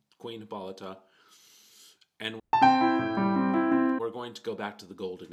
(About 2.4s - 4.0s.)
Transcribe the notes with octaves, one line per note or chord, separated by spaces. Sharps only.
A5
C4 G5
E4
A2
G3
C4
E4
C4